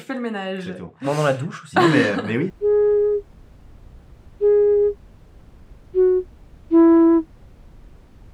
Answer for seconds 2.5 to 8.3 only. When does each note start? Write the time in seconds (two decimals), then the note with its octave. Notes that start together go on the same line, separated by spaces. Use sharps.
2.61 G#4
4.40 G#4
5.94 F#4
6.71 E4